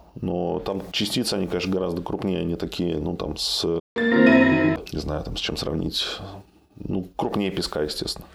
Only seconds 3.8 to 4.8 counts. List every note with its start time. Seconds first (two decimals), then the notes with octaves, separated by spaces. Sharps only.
3.96 A#3 A6
4.12 D#3 A#3 C4 F4 A#5
4.26 F#2 E4 D#7
4.52 D#3